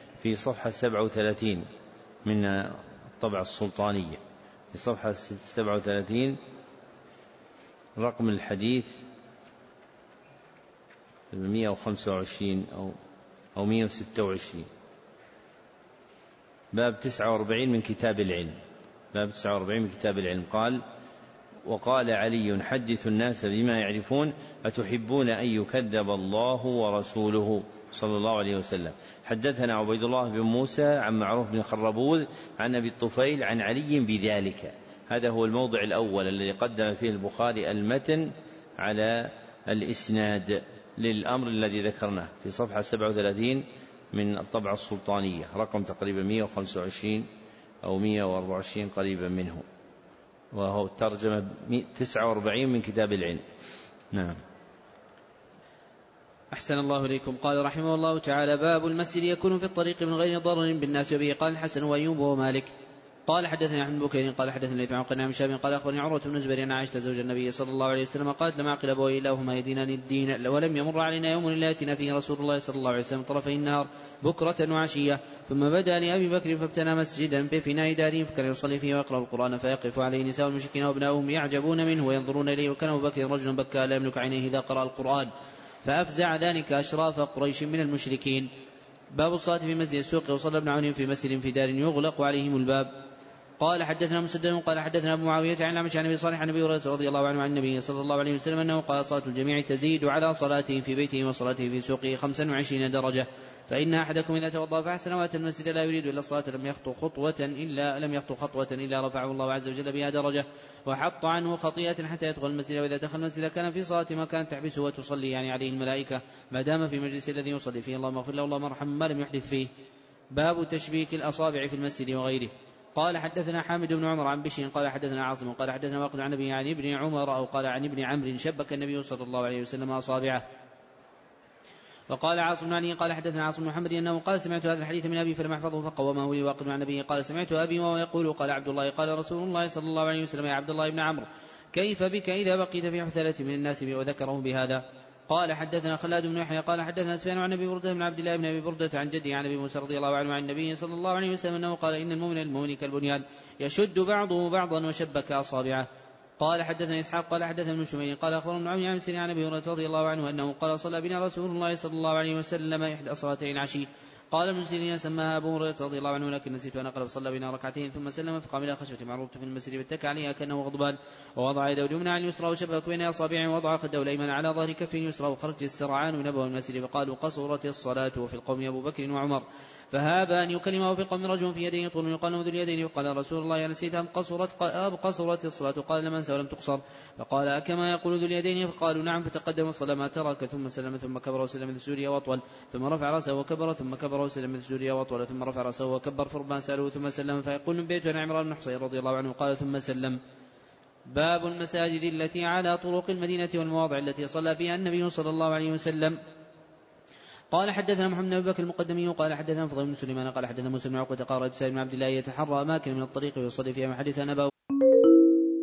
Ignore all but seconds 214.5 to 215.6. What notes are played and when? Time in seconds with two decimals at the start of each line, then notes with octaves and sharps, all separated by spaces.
214.70 C#4
214.81 C5
214.92 A#4
215.04 E4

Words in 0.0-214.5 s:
في صفحة 37 من الطبعة السلطانية. في صفحة 37 رقم الحديث 125 أو أو 126 باب 49 من كتاب العلم. باب 49 من كتاب العلم. قال وقال علي حدث الناس بما يعرفون أتحبون أن يكذب الله ورسوله؟ صلى الله عليه وسلم. حدثنا عبيد الله بن موسى عن معروف بن خربوذ عن أبي الطفيل عن علي بذلك. هذا هو الموضع الأول الذي قدم فيه البخاري المتن على الإسناد للأمر الذي ذكرناه في صفحة 37 من الطبعة السلطانية رقم تقريبا 125 أو 124 قريبا منه. وهو الترجمة 49 من كتاب العلم. نعم. أحسن الله إليكم. قال رحمه الله تعالى باب المسجد يكون في الطريق من غير ضرر بالناس وبه. قال الحسن وأيوب ومالك. قال حدثني عن بكير قال حدثني ليث عن عن شاب قال أخبرني عروة بن الزبير أن عائشة زوج النبي صلى الله عليه وسلم قالت لما عقل أبوي الهما يدينان الدين ولم يمر علينا يوم الا يأتينا فيه رسول الله صلى الله عليه وسلم طرفي النهار بكرة وعشية ثم بدا لأبي بكر فابتنى مسجدا بفناء داره فكان يصلي فيه ويقرأ القرآن فيقف عليه نساء المشركين وأبناؤهم يعجبون منه وينظرون إليه وكان أبو بكر رجلا بكى لا يملك عينيه إذا قرأ القرآن فأفزع ذلك أشراف قريش من المشركين. باب الصلاة في مسجد السوق وصلى ابن عون في مسجد في دار يغلق عليهم الباب. قال حدثنا مسدد قال حدثنا أبو معاوية عن الأعمش عن أبي صالح عن أبي هريرة رضي الله عنه عن النبي صلى الله عليه وسلم أنه قال صلاة الجميع تزيد على صلاته في بيته وصلاته في سوقه خمسا وعشرين درجة فإن أحدكم إذا توضأ فاحسن واتى المسجد لا يريد إلا الصلاة لم يخطو خطوة الا لم يخطو خطوة إلا رفعه الله عز وجل بها درجة وحط عنه خطيئة حتى يدخل المسجد وإذا دخل المسجد كان في صلاة ما كانت تحبسه وتصلي يعني عليه الملائكة ما دام في مجلس الذي يصلي فيه اللهم اغفر له اللهم ارحمه ما لم يحدث فيه. باب تشبيك الأصابع في المسجد وغيره. قال حدثنا حامد بن عمر عن بشير قال حدثنا عاصم قال حدثنا واقد عن أبي عن ابن عمر أو قال عن ابن عمرو شبك النبي صلى الله عليه وسلم أصابعه. وقال عاصم بن علي قال حدثنا عاصم بن محمد إنه قال سمعت هذا الحديث من أبي فلم احفظه فقومه لي. واقد عن النبي قال سمعت أبي وهو يقول قال عبد الله قال رسول الله صلى الله عليه وسلم يا عبد الله بن عمرو كيف بك إذا بقيت في حثلة من الناس وذكره بهذا؟ قال حدثنا خلاد بن يحيى قال حدثنا سفيان عن أبي بردة بن عبد الله بن أبي بردة عن جده عن أبي موسى رضي الله عنه عن النبي صلى الله عليه وسلم أنه قال إن المؤمن المؤمن كالبنيان يشد بعضه بعضا وشبك أصابعه. قال حدثنا إسحاق قال حدثنا ابن شميل قال أخبرنا ابن عمرو عن عن أبي هريرة رضي الله عنه أنه قال صلى بنا رسول الله صلى الله عليه وسلم إحدى صلاتين عشي قال ابن سيرين سماها أبو هريرة رضي الله عنه لكن نسيت أن أقرب صلى بنا ركعتين ثم سلم فقام إلى خشبة معروفة في المسجد فاتكى عليها كأنه غضبان ووضع يده اليمنى على اليسرى وشبك بين أصابعه ووضع خده الأيمن على ظهر كفه اليسرى وخرج السرعان من ابواب المسجد فقالوا قصرت الصلاة وفي القوم أبو بكر وعمر. فهاب أن يكلمه في قوم رجل في يديه طول يقال ذو اليدين وقال رسول الله نسيت أم قصرت أم قصرت الصلاة؟ قال لم أنسى ولم تقصر. فقال أكما يقول ذو اليدين؟ فقالوا نعم. فتقدم الصلاة ما ترك ثم سلم ثم كبر وسلم من سوريا وأطول ثم رفع رأسه وكبر ثم كبر وسلم من سوريا وأطول ثم رفع رأسه وكبر فربما سألوه ثم سلم فيقول من بيت عمران بن حصين رضي الله عنه؟ قال ثم سلم. باب المساجد التي على طرق المدينة والمواضع التي صلى فيها النبي صلى الله عليه وسلم. قال حدثنا محمد بن بكر المقدمي قال حدثنا فضل بن سليمان قال حدثنا موسى بن عقبة قال رجل بن عبد الله يتحرى أماكن من الطريق ويصلي فيها حدث أن أباه